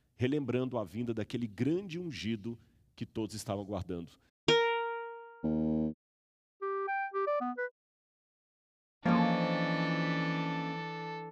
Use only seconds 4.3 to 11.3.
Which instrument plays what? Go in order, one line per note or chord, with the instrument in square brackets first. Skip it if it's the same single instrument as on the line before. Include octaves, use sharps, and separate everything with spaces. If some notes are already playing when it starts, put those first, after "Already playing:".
[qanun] A#4
[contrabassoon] D#2
[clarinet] G4
G5
G4
D5
B3
B4
[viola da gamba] E3 D4 [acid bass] F3 [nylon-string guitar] A#3 C#4 D#5 [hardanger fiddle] A4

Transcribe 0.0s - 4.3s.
relembrando a vinda daquele grande ungido que todos estavam aguardando,